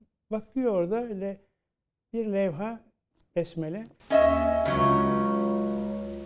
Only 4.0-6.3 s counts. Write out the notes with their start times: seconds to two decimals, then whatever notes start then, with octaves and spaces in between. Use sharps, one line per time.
4.10 D#2 C#4 D#5 E5
4.65 C#2 C#3 F#3 C#4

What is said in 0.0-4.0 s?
Bakıyor orada öyle bir levha besmele.